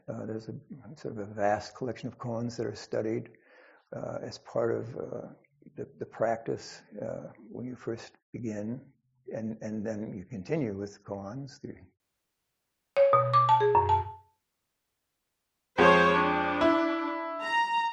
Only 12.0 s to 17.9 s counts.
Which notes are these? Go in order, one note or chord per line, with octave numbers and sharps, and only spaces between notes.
C#5
B2
D6
A5
G#4
F#2
A5
F2 F3 G#3 C5 C#5
D4
E4
A#5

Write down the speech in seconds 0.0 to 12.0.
Uh, there's a sort of a vast collection of koans that are studied uh, as part of uh, the, the, practice uh, when you first begin, and, and then you continue with koans through